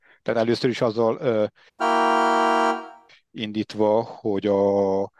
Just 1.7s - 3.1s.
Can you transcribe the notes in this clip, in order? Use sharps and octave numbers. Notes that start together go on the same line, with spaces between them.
A#3 E4 F#4 G5 F6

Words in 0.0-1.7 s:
Tehát először is azzal